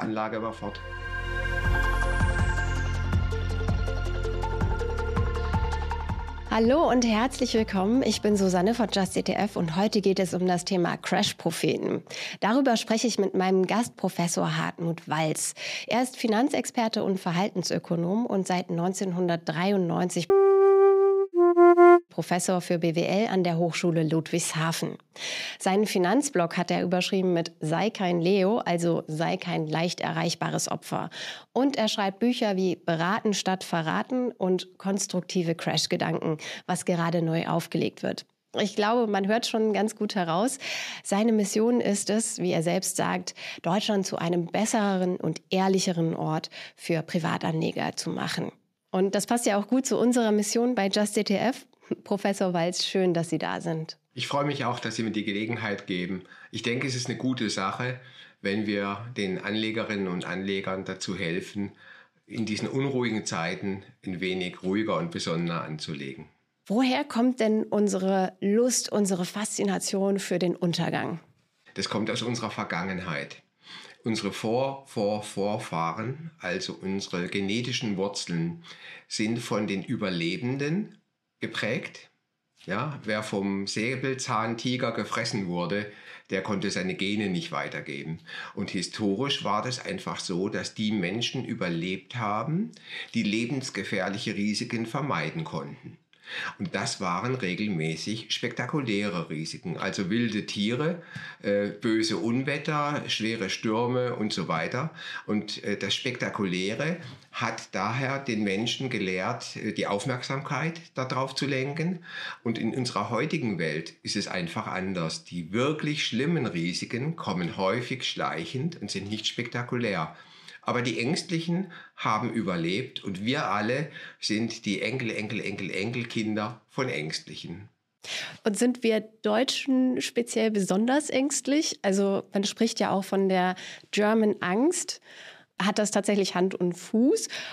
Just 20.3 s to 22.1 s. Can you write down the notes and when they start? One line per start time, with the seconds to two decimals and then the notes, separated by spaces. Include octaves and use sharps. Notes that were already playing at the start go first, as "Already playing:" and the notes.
Already playing: G4
21.34 F4
21.55 F4
21.76 F4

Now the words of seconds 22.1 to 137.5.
Professor für BWL an der Hochschule Ludwigshafen. Seinen Finanzblog hat er überschrieben mit Sei kein Leo, also sei kein leicht erreichbares Opfer. Und er schreibt Bücher wie Beraten statt Verraten und konstruktive Crash-Gedanken, was gerade neu aufgelegt wird. Ich glaube, man hört schon ganz gut heraus, seine Mission ist es, wie er selbst sagt, Deutschland zu einem besseren und ehrlicheren Ort für Privatanleger zu machen. Und das passt ja auch gut zu unserer Mission bei JustETF. Professor Walz, schön, dass Sie da sind. Ich freue mich auch, dass Sie mir die Gelegenheit geben. Ich denke, es ist eine gute Sache, wenn wir den Anlegerinnen und Anlegern dazu helfen, in diesen unruhigen Zeiten ein wenig ruhiger und besonnener anzulegen. Woher kommt denn unsere Lust, unsere Faszination für den Untergang? Das kommt aus unserer Vergangenheit. Unsere Vor, Vor, Vorfahren, also unsere genetischen Wurzeln, sind von den Überlebenden geprägt. Ja, wer vom Säbelzahntiger gefressen wurde, der konnte seine Gene nicht weitergeben. Und historisch war das einfach so, dass die Menschen überlebt haben, die lebensgefährliche Risiken vermeiden konnten. Und das waren regelmäßig spektakuläre Risiken, also wilde Tiere, äh, böse Unwetter, schwere Stürme und so weiter. Und äh, das Spektakuläre hat daher den Menschen gelehrt, äh, die Aufmerksamkeit darauf zu lenken. Und in unserer heutigen Welt ist es einfach anders. Die wirklich schlimmen Risiken kommen häufig schleichend und sind nicht spektakulär. Aber die Ängstlichen haben überlebt und wir alle sind die Enkel, Enkel, Enkel, Enkelkinder von Ängstlichen. Und sind wir Deutschen speziell besonders ängstlich? Also man spricht ja auch von der German Angst. Hat das tatsächlich Hand und Fuß